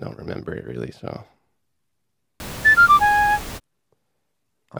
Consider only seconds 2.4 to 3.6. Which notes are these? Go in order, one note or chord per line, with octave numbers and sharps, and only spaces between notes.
A6
F6
D6
G#5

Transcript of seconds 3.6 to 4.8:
Oh